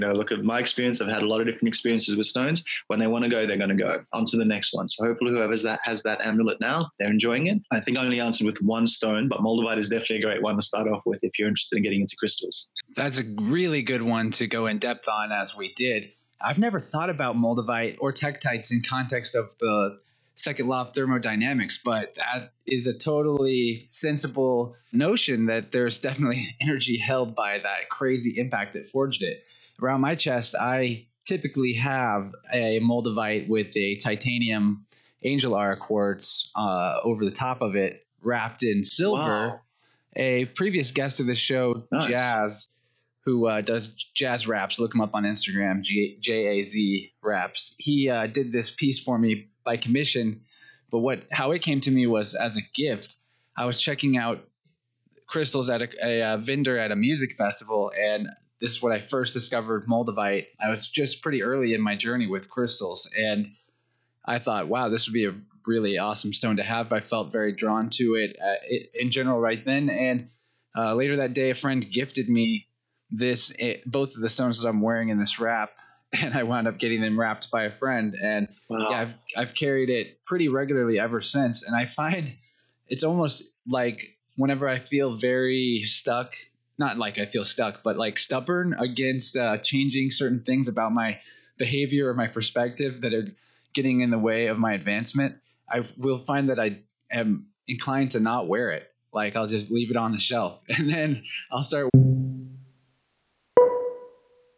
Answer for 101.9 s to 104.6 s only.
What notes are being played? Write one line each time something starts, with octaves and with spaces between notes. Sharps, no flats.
C3
B4